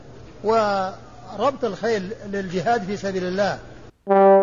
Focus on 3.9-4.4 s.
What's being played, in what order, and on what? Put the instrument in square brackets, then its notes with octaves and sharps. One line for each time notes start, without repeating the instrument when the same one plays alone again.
[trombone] G3